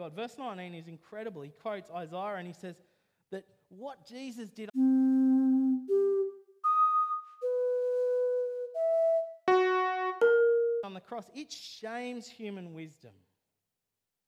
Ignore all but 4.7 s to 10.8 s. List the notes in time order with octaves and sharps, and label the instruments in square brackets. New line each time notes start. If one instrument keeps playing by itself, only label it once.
[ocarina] C4
G4
D#6
B4
E5
[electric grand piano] F#4
[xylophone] A#4